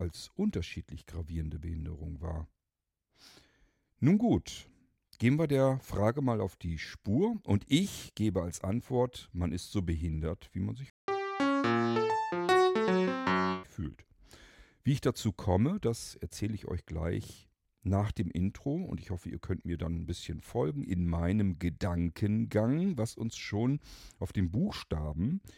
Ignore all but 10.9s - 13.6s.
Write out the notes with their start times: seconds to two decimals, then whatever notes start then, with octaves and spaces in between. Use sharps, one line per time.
11.08 G4
11.40 C#4
11.64 A#2
11.96 A4
12.10 A5
12.32 F3
12.49 F#4
12.75 A3
12.88 F#3
13.07 C4
13.27 F#2